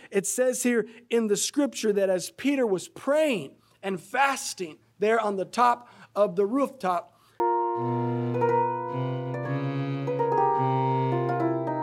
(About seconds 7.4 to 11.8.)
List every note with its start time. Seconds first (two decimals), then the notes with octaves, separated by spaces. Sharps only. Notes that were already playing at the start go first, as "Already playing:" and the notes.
Already playing: F4 A#4
7.77 B2
8.34 B4
8.41 A#4
8.49 B4
8.90 C3
9.34 D5
9.45 C#3 C#5
10.07 B4
10.19 A#4
10.32 G#4
10.37 G4
10.55 C3
11.12 F4
11.29 F4
11.40 E4
11.67 D#4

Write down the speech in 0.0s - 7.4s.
It says here in the scripture that as Peter was praying and fasting there on the top of the rooftop,